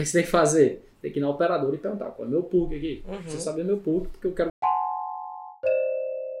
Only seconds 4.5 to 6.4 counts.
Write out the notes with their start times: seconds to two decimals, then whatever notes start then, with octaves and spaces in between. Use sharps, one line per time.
4.62 F#5 G#5 A5 C6
5.63 C5 D5 D#5 E7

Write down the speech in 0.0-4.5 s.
é que você tem que fazer? Tem que ir na operadora e perguntar qual é meu PUC aqui. Uhum. Você saber meu PUC, porque eu quero